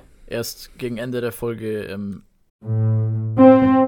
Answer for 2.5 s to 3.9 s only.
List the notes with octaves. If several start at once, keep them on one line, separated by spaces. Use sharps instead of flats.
A2
C4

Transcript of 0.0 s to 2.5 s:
erst gegen Ende der Folge ähm,